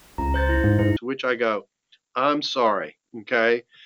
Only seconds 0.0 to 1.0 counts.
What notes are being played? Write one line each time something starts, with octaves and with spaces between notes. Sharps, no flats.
C#2 A#5
C5 G6 A6
E4
G#2
G#2 E4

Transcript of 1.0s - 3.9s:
To which I go, I'm sorry. Okay.